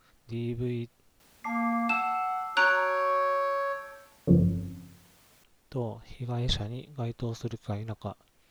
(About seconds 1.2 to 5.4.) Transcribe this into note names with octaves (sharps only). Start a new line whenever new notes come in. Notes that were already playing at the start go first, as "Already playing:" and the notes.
A#3 A5 D6 C7
F#5 A5 E6 E7
F#4 C#5 A#5 F#6 G6 D7
G1 F2 C#3